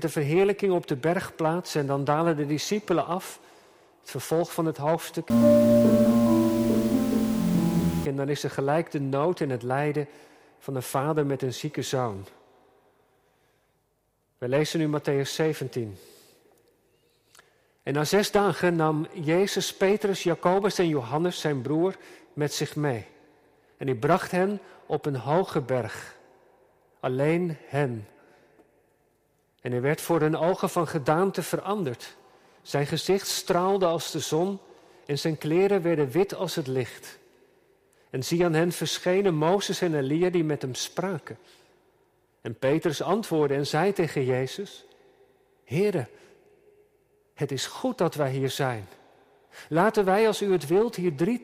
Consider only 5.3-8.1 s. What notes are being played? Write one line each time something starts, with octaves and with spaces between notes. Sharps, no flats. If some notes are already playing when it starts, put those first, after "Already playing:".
Already playing: A#2
D4
A#2
A3
A#2
E4
A#2
A3
C4
A3
F2
E3
E2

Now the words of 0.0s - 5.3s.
de verheerlijking op de berg plaats en dan dalen de discipelen af. Het vervolg van het hoofdstuk